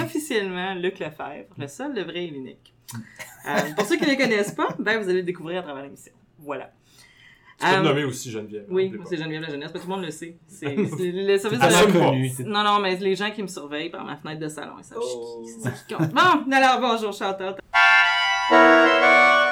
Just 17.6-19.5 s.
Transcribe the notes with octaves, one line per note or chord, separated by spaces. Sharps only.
F5 G5 A5 B5 C#6
B5
B3 E4 A#4 C#5 A#5
E5 C6
D5 F#5 C#6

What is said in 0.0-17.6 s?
officiellement Luc Lefebvre, le seul, le vrai et l'unique. Euh, pour ceux qui ne le connaissent pas, ben, vous allez le découvrir à travers l'émission. Voilà. Tu peux te nommer aussi Geneviève. Oui, pas. c'est Geneviève la jeunesse, tout le monde le sait. C'est, le service de la... Connu. Non, non, mais les gens qui me surveillent par ma fenêtre de salon, ils savent Oh. qui, qui compte. Bon, alors bonjour, shout out